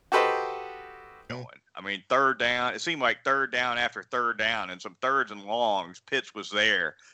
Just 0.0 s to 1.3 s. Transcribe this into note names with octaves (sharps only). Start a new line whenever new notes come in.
F#4 G4 A4 B4 C5 D#5